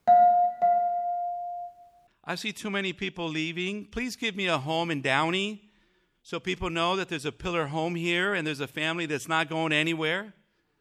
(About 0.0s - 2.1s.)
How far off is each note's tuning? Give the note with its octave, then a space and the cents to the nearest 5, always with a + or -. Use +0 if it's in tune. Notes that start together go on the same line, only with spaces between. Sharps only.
F5 +25
F5 +10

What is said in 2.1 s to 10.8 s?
I see too many people leaving. Please give me a home in Downey so people know that there's a pillar home here and there's a family that's not going anywhere.